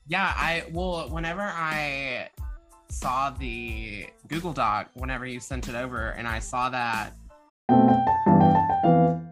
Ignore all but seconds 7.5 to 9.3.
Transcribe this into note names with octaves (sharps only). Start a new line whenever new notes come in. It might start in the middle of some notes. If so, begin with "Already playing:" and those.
B2 A3 C4 G5
G5
A5
G2 E3 B3 D4 A5
G5
A5
G5
F2 E3 B3 F5